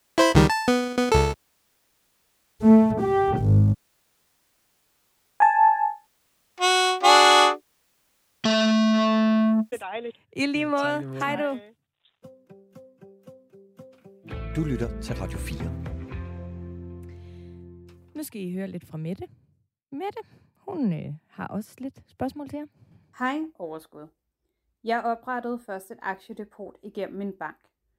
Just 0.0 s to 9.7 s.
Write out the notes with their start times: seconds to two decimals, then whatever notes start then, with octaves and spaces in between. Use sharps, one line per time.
0.18 E4 C5 B5
0.35 C#2 D#3 G3
0.50 A5
0.68 B3
0.97 B3
1.12 C#2 A4
2.63 A3
3.02 G4
3.39 G#1
5.40 G#5 A5
6.60 F#4
7.03 D4 F#4 G#4
8.45 A3 E5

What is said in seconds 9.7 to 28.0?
Det dejligt. I lige måde. Ja, Hej du. Du lytter til Radio 4. Nu skal I høre lidt fra Mette. Mette, hun øh, har også lidt spørgsmål til jer. Hej, overskud. Jeg oprettede først et aktiedepot igennem min bank.